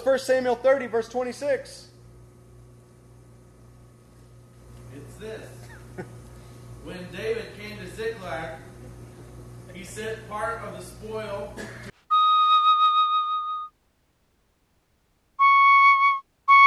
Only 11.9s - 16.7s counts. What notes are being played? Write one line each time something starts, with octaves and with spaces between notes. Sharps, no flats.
D#6
C#6
C#6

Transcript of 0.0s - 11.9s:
1 Samuel 30, verse 26? It's this. when David came to Ziklag, he sent part of the spoil to